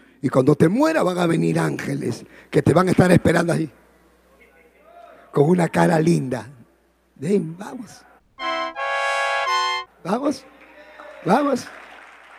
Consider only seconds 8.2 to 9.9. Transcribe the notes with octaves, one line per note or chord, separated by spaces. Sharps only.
C4 E4 E5 F#5 C6
B4 C#5 E5 F5 G5 G#5
F#4 B4 A5 C6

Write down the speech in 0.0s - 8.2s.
Y cuando te muera van a venir ángeles que te van a estar esperando ahí. Con una cara linda. Ven, vamos,